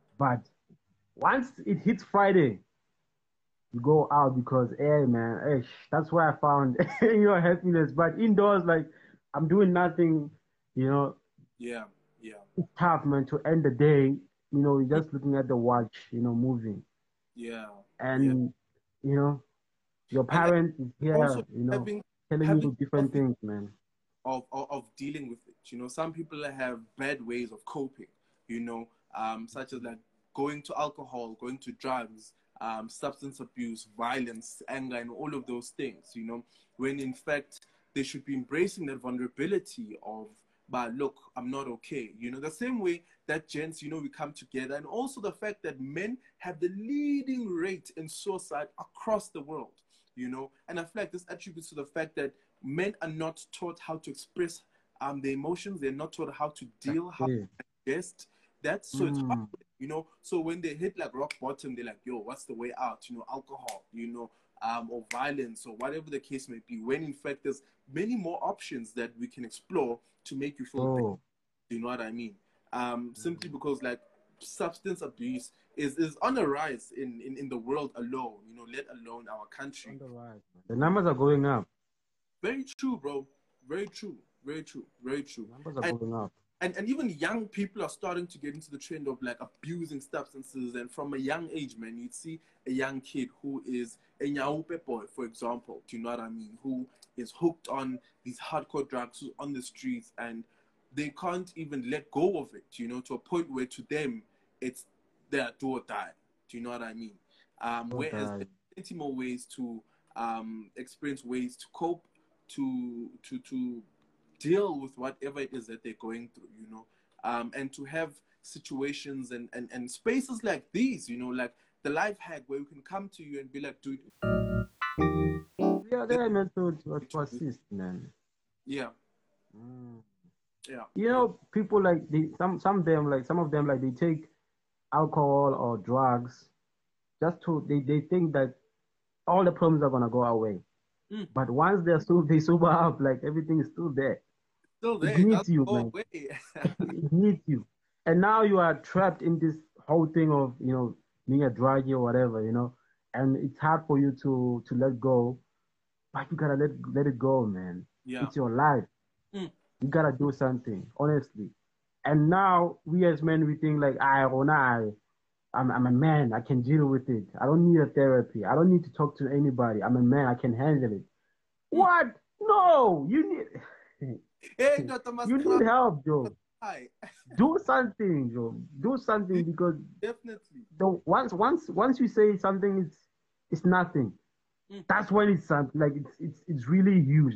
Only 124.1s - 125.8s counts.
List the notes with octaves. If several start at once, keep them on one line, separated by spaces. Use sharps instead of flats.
A#1 A2 F#3 D5 D#5 F6
C6 D6 E6 F#6 A6 B6
E2 D#3 F3 G4 D6 A#6
F#3 A3 D4 E4 F#4 G4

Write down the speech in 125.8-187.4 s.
Yeah, they are meant to, to assist, man. Yeah. Mm. Yeah. You know, people like they, some some of them like some of them like they take alcohol or drugs just to they, they think that all the problems are gonna go away. Mm. But once they're so they sober up, like everything is still there. Still there. It needs you, man. it needs you. And now you are trapped in this whole thing of, you know, being a druggie or whatever, you know. And it's hard for you to to let go. But you gotta let let it go, man. Yeah. It's your life. Mm. You gotta do something, honestly. And now we as men we think like I or I I'm I'm a man, I can deal with it. I don't need a therapy. I don't need to talk to anybody. I'm a man, I can handle it. What? No, you need Hey, you need help, Joe. Do something, Joe. Do something because definitely. Don't once once once you say something, it's it's nothing. Mm. That's when it's something like it's it's it's really huge.